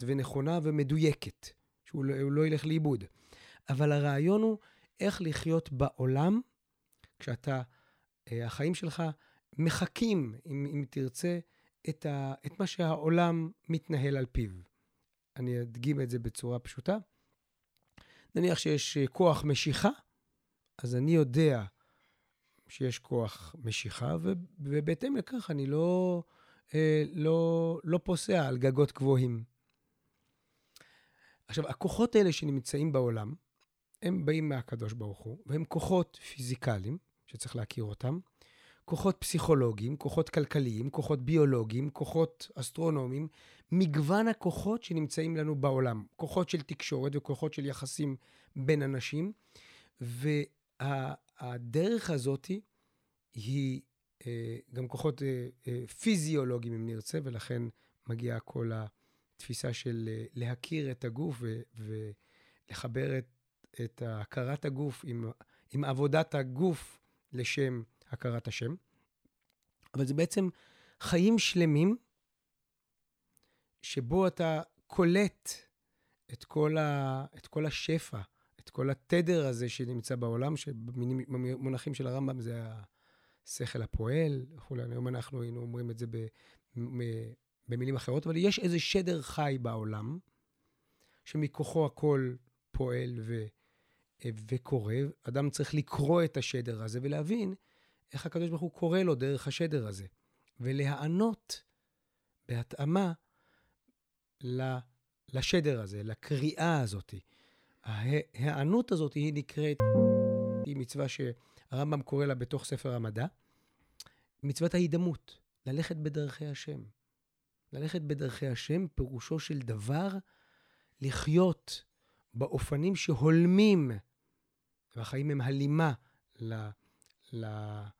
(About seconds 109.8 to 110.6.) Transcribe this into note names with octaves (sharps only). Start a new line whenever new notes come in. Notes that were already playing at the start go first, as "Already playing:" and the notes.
Already playing: A2 C5
G3 A#3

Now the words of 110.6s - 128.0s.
היא מצווה שהרמב"ם קורא לה בתוך ספר המדע, מצוות ההידמות, ללכת בדרכי השם. ללכת בדרכי השם, פירושו של דבר לחיות באופנים שהולמים, והחיים הם הלימה ל, ל,